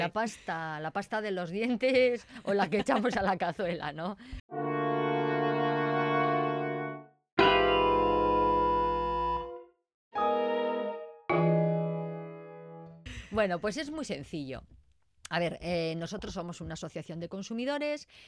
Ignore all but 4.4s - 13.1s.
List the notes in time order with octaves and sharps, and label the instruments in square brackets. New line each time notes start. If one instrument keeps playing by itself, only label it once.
[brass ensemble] D3 A3 A#3 F4 F#4
[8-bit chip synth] A1 B5 [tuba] G#2 [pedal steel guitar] F4 B4 F5 [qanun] G4 E5
[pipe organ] G#3 B3 E4 [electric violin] A#4 [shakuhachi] D#5 [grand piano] G#5 D#6
[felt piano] E3 [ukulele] D4 D#5 G#5 [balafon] F4 [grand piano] G#4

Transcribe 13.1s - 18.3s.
Bueno, pues es muy sencillo. A ver, eh, nosotros somos una asociación de consumidores